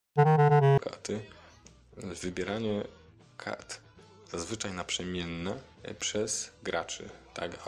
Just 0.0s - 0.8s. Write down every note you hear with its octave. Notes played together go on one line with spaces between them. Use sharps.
D3
D#3
D3
D3
C#3